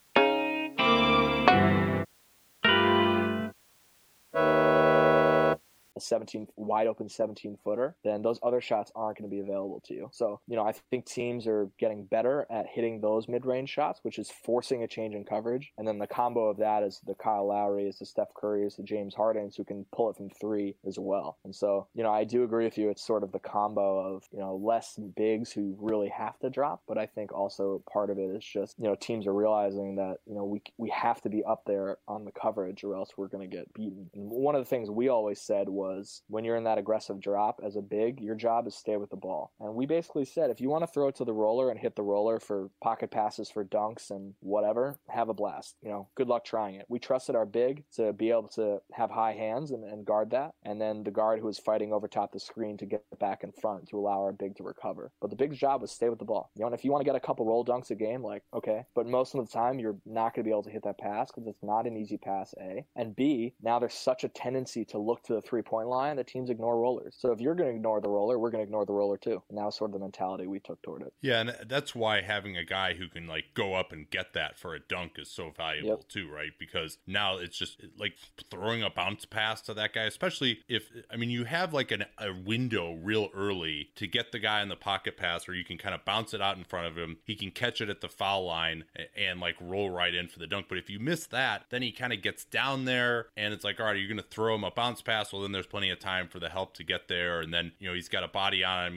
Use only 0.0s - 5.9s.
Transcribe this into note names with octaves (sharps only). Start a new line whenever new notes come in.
C#3 C#4 D#4
D2 A#3 C4 E4 D6
G1 C3 E3 F#4
G2 A3 F4 G4 A#4 B4
D#2 D#3 B4 C#5 E5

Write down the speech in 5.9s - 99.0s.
a 17 wide open 17 footer, then those other shots aren't going to be available to you. So you know I think teams are getting better at hitting those mid-range shots, which is forcing a change in coverage. And then the combo of that is the Kyle Lowry, is the Steph Curry, is the James Hardens who can pull it from three as well. And so you know I do agree with you. It's sort of the combo of you know less bigs who really have to drop, but I think also part of it is just you know teams are realizing that you know we we have to be up there on the coverage or else we're going to get beaten. And one of the things we always said was when you're in that aggressive drop as a big, your job is stay with the ball. And we basically said if you want to throw it to the roller and hit the roller for pocket passes for dunks and whatever, have a blast. You know, good luck trying it. We trusted our big to be able to have high hands and, and guard that, and then the guard who was fighting over top the screen to get back in front to allow our big to recover. But the big's job was stay with the ball. You know, and if you want to get a couple roll dunks a game, like, okay. But most of the time, you're not going to be able to hit that pass because it's not an easy pass, A. And B, now there's such a tendency to look to the three point line that teams ignore rollers. So if you're going to ignore the roller, we're going to ignore the roller too. And that was sort of the mentality we took toward it. Yeah. And that's why having a guy who can like go up and get that for a dunk is so valuable yep. too, right? Because now it's just like throwing a bounce pass to that guy, especially if, I mean, you have like an, a window real early to get the guy in the pocket pass where you can kind of bounce it out in front of him. He can catch it at the foul line and like roll right in for the dunk. But if you miss that, then he kind of gets down there and it's like, all right, you're going to throw him a bounce pass. Well, then there's plenty of time for the help to get there. And then, you know, he's got a body on him.